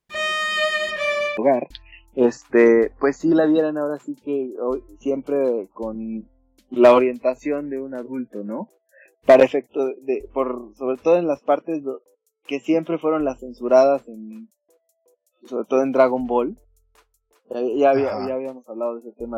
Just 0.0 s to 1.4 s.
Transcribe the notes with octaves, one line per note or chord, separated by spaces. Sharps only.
D#5
D5